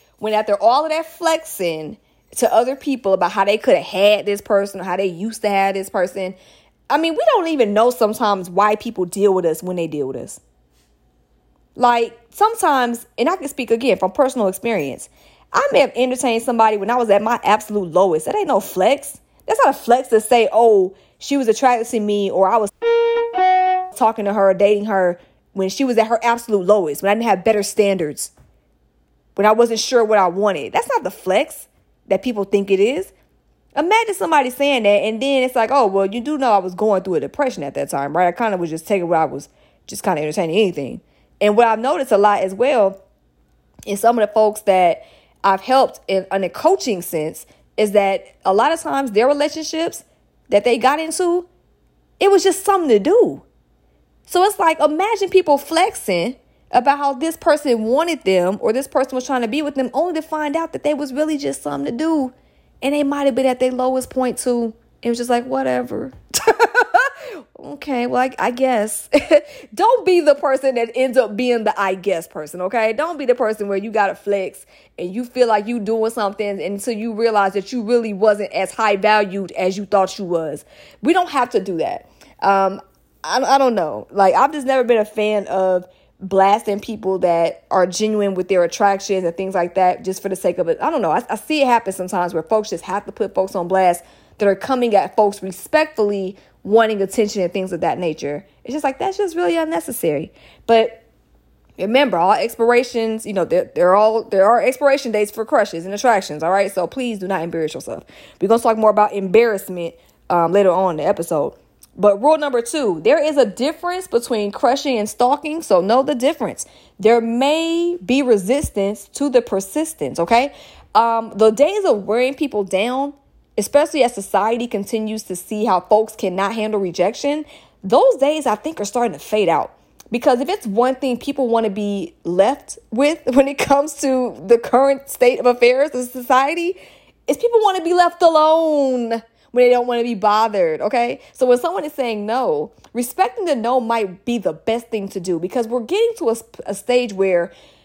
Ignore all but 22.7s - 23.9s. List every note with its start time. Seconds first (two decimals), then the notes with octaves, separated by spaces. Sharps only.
22.83 A#4
23.34 F#4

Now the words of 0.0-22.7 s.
when after all of that flexing to other people about how they could have had this person or how they used to have this person. I mean, we don't even know sometimes why people deal with us when they deal with us. Like sometimes, and I can speak again from personal experience. I may have entertained somebody when I was at my absolute lowest. That ain't no flex. That's not a flex to say, oh, she was attracted to me or I was